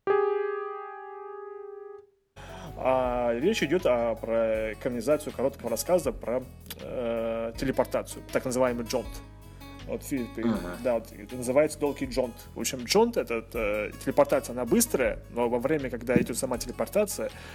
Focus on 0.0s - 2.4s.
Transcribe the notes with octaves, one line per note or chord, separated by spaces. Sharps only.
G4 G#4